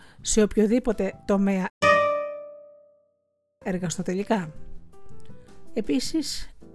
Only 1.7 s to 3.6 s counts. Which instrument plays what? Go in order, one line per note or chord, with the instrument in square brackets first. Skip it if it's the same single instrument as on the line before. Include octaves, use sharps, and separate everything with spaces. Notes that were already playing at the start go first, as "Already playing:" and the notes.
[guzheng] D5 D#5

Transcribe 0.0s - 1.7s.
σε οποιοδήποτε τομέα